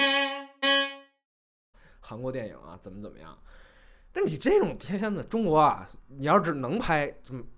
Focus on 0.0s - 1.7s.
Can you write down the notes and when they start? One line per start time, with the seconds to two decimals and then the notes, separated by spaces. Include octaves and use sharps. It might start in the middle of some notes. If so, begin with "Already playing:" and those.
Already playing: C#4
0.63 C#4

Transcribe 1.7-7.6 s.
韩国电影啊怎么怎么样？但你这种片子，中国啊，你要是能拍，